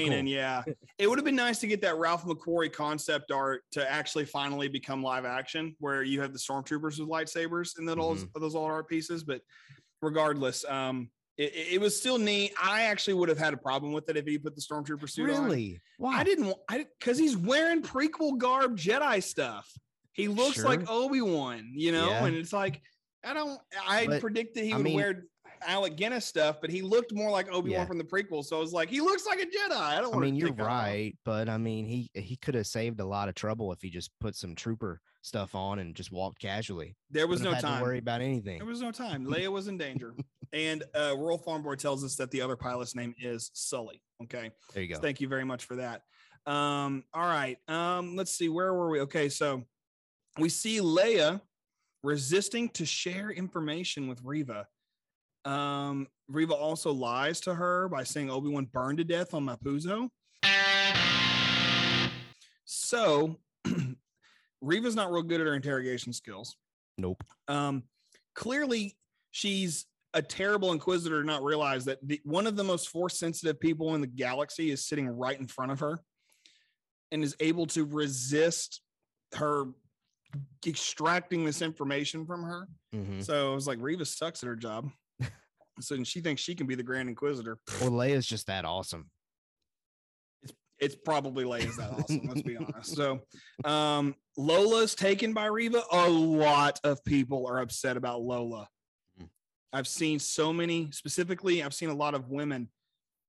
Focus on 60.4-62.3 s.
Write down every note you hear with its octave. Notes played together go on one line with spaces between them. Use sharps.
G3
B1 F3